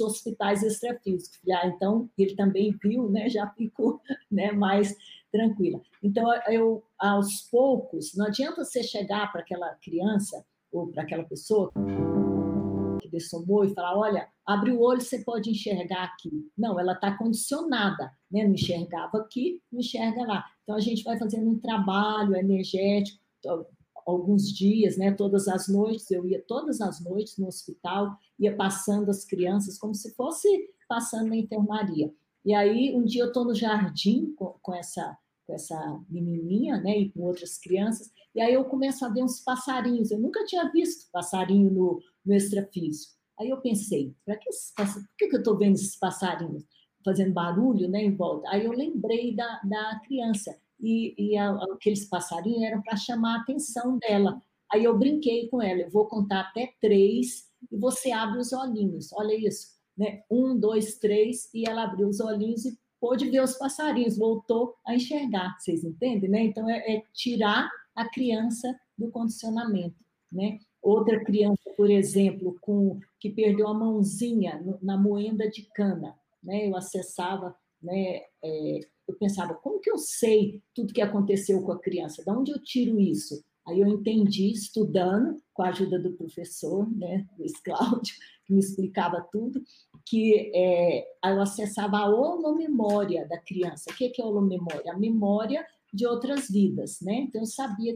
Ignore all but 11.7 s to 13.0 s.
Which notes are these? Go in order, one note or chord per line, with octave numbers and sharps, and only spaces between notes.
G2
E3 G3
G2
E3 G3
G2
E3 G3